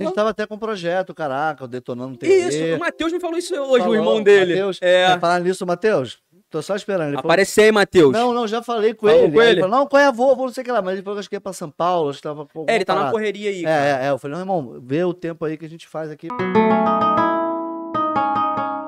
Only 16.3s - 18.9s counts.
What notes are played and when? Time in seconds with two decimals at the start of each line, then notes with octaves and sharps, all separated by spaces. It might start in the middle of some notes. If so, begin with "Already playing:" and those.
Already playing: B3
16.39 F#3
16.55 A3
16.70 C#4
16.86 D#4
17.01 D#4
17.17 E4
17.94 D#4
18.16 C#4
18.35 D#4
18.57 C#4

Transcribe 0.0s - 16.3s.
A gente tava até com um projeto, caraca, o Detonando TV. Isso, o Matheus me falou isso hoje, Falou, o irmão dele. Mateus, é. Falar nisso, Matheus, Tô só esperando. Ele Apareceu aí, Matheus. Não, não, já falei com falou ele. Com ele? ele falou, não, qual é a voo? Vou não sei o que lá. Mas ele falou que acho que ia pra São Paulo, acho que tava. É, ele tá parado. na correria aí. É, cara. É, é, Eu falei, não, irmão, vê o tempo aí que a gente faz aqui,